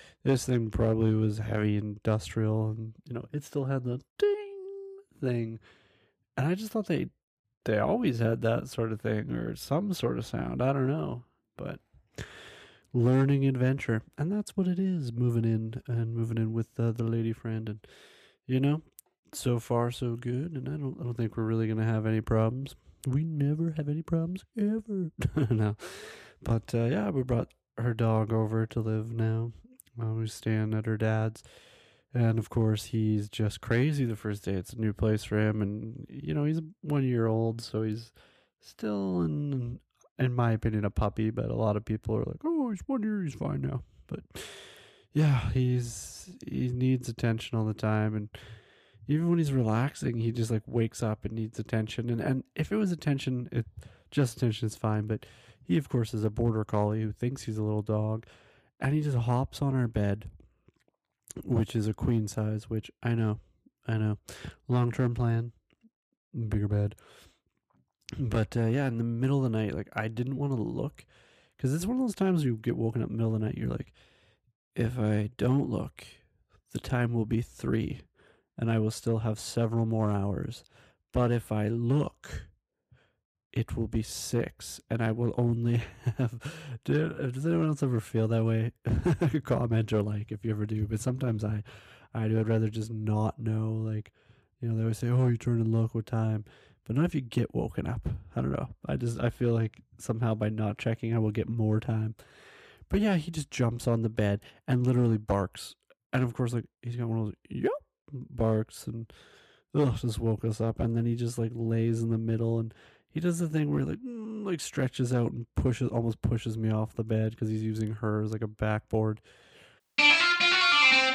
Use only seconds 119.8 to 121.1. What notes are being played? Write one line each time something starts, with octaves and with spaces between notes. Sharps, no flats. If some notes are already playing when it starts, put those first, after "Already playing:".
D4
E4
F4
F4
F#4
F4
D4
C4
C4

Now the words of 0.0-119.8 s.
this thing probably was heavy industrial, and you know it still had the ding thing and I just thought they they always had that sort of thing or some sort of sound. I don't know, but learning adventure, and that's what it is. Moving in and moving in with the lady friend, and you know, so far so good. And I don't I don't think we're really gonna have any problems. We never have any problems ever. no, but uh, yeah, we brought her dog over to live now. Uh, we staying at her dad's and of course, he's just crazy the first day. It's a new place for him. And, you know, he's one year old, so he's still, in, in my opinion, a puppy. But a lot of people are like, oh, he's one year, he's fine now. But yeah, he's he needs attention all the time. And even when he's relaxing, he just like wakes up and needs attention. And, and if it was attention, it just attention is fine. But he, of course, is a border collie who thinks he's a little dog. And he just hops on our bed which is a queen size, which I know, I know. Long term plan, bigger bed. But uh, yeah, in the middle of the night, like I didn't want to look because it's one of those times you get woken up middle of the night. You're like, if I don't look, the time will be three, and I will still have several more hours. But if I look, it will be six, and I will only have. does anyone else ever feel that way? Comment or like if you ever do. But sometimes I, I do. I'd rather just not know. Like, you know, they always say, "Oh, you turn and local time," but not if you get woken up. I don't know. I just I feel like somehow by not checking, I will get more time. But yeah, he just jumps on the bed and literally barks, and of course, like he's got one of those yep barks and ugh, just woke us up, and then he just like lays in the middle and he does the thing where he like mm, like stretches out and pushes almost pushes me off the bed because he's using her as like a backboard.